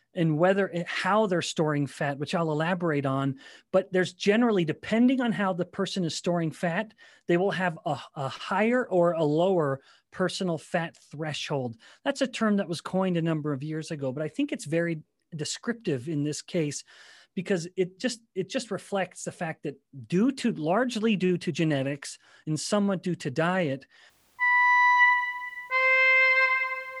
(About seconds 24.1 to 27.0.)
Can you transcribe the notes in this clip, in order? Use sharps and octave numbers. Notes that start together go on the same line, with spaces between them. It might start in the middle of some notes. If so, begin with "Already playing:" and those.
B5
C5